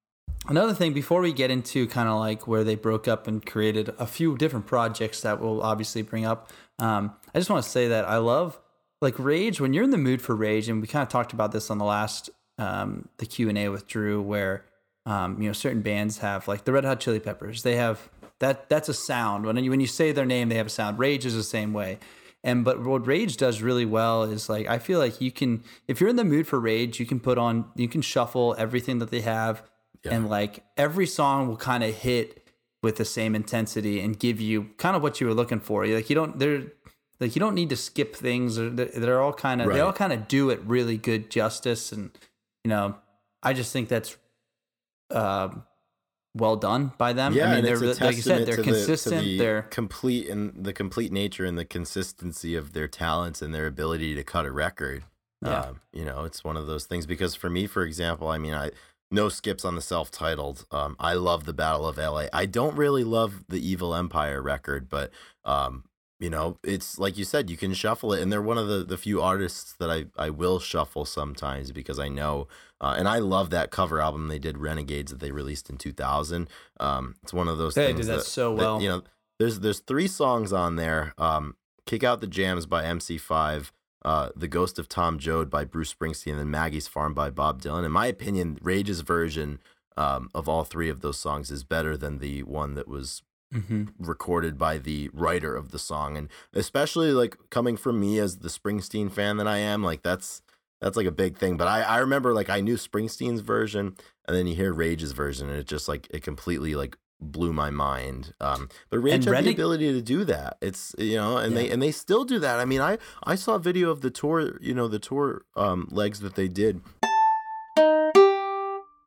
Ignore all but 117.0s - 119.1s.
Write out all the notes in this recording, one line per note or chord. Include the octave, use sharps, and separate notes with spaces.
A5
D#4
G4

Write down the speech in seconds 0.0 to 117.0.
Another thing before we get into kind of like where they broke up and created a few different projects that we'll obviously bring up, um, I just want to say that I love like rage when you're in the mood for rage, and we kind of talked about this on the last um, the Q and A with Drew, where um, you know certain bands have like the Red Hot Chili Peppers, they have that that's a sound when you when you say their name, they have a sound. Rage is the same way. And but what Rage does really well is like I feel like you can if you're in the mood for Rage, you can put on you can shuffle everything that they have and like every song will kind of hit with the same intensity and give you kind of what you were looking for. Like you don't they're like you don't need to skip things they're, they're all kind of they all kind of do it really good justice and you know I just think that's um well done by them. Yeah, I mean they're like you said they're to the- consistent. the they're complete and the complete nature and the consistency of their talents and their ability to cut a record. Yeah. Um, you know, it's one of those things because for me, for example, I mean, I no skips on the self-titled. Um, I love the Battle of LA. I don't really love the Evil Empire record, but um, you know, it's like you said, you can shuffle it, and they're one of the, the few artists that I, I will shuffle sometimes because I know, uh, and I love that cover album they did, Renegades, that they released in 2000. Um, it's one of those They things did that so well. you know, there's there's three songs on there. Um, Kick Out the Jams by MC5, uh, The Ghost of Tom Joad by Bruce Springsteen, and then Maggie's Farm by Bob Dylan. In my opinion, Rage's version um, of all three of those songs is better than the one that was Mhm. recorded by the writer of the song and especially like coming from me as the Springsteen fan that I am like that's that's like a big thing but I I remember like I knew Springsteen's version and then you hear Rage's version and it just like it completely like blew my mind um but Rage And had the ability to do that it's you know and they and they still do that I mean I I saw a video of the tour you know the tour um legs that they did